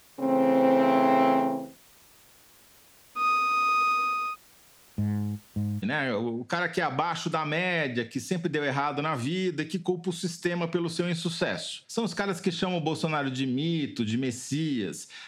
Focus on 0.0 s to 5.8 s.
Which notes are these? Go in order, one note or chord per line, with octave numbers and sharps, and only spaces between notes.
C#3 E3 A3 C4
D#6
G#2
G#2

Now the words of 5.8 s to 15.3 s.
né? O cara que é abaixo da média, que sempre deu errado na vida e que culpa o sistema pelo seu insucesso. São os caras que chamam o Bolsonaro de mito, de messias.